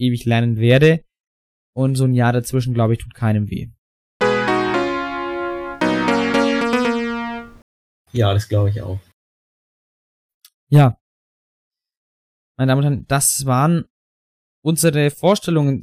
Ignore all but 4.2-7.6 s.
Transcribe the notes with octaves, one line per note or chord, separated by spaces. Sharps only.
B2 G#3 G#4 B4
D#4 F#4
C#4 F4
A#2 F#3 B3 D#4
A#3 C#4
A#3 C#4
A#3
B3
A#3